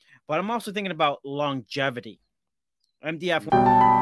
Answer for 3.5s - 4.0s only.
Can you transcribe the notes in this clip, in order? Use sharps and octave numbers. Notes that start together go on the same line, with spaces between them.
B1 B2 G3 G5
A5
B5